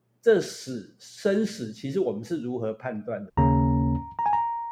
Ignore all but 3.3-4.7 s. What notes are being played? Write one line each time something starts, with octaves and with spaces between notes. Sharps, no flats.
D#2 C#3 A#3 C#4 A#5
A#5
G#5
A#5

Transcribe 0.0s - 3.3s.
这死生死，其实我们是如何判断的？